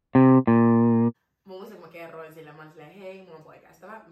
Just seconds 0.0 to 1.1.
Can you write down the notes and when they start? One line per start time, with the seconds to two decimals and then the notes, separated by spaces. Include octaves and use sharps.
0.15 C3
0.47 A#2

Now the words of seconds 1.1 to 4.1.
muistan, kun mä kerroin sille, mä olin silleen, hei, mulla on poikaystävä.